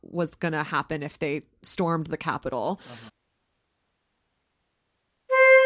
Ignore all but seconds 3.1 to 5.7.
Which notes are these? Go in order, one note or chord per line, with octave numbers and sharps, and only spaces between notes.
C5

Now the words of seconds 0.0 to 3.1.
was going to happen if they stormed the Capitol.